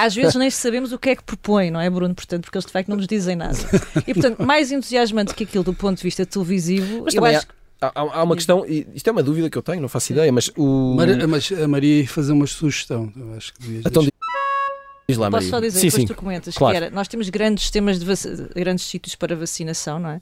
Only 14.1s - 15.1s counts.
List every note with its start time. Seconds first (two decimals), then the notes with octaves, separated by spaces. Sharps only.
14.22 E6
14.28 B5
14.35 C#5